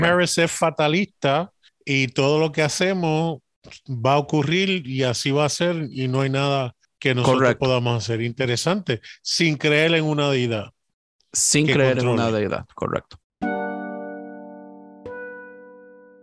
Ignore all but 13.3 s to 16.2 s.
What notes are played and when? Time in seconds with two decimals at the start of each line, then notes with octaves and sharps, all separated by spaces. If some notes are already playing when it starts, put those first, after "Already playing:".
13.42 G3 A#3 D4 F#5
15.06 B4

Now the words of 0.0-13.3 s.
Harris es fatalista y todo lo que hacemos va a ocurrir y así va a ser y no hay nada que nosotros podamos hacer interesante sin creer en una deidad. Sin creer en una deidad, correcto.